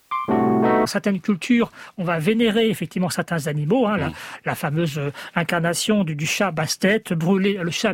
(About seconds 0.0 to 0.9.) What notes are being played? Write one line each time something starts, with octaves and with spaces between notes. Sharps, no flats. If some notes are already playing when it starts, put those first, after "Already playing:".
C6 D6
A2 C3 G3 D4 F#4
A3 B3 D#4 F#4 E5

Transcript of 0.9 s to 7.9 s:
certaines cultures, on va vénérer effectivement certains animaux, hein, la, fameuse euh, incarnation du, chat basse-tête, brûlé, le chat